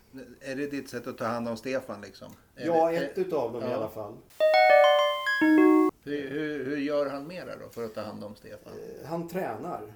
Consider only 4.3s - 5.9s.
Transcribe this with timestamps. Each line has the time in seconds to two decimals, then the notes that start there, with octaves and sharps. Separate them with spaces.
4.40 D#5
4.54 F#5
4.70 D5
4.84 C6
4.99 C6
5.27 G#6
5.41 D#4
5.58 F#4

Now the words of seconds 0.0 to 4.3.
är det ditt sätt att ta hand om Stefan liksom? Är Ja, det, ett utav dem i ja. alla fall.